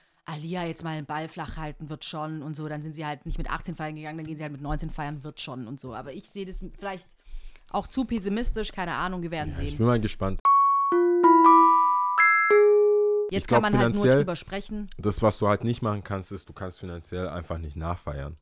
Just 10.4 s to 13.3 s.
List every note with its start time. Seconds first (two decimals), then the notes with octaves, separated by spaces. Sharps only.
10.45 C#6
10.92 F4
11.24 E4 B5
11.45 B5 D6
12.18 E6 G#6 C7
12.51 G#4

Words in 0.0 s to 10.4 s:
Alia, jetzt mal den Ball flach halten, wird schon und so. Dann sind sie halt nicht mit 18 feiern gegangen, dann gehen sie halt mit 19 feiern, wird schon und so. Aber ich sehe das vielleicht auch zu pessimistisch, keine Ahnung, wir werden Ich sehen. bin mal gespannt.